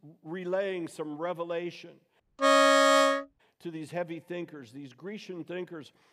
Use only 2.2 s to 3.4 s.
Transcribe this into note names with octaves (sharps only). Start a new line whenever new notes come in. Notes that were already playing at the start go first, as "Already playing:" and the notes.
C#4 D#5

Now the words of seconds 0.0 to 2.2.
relaying some revelation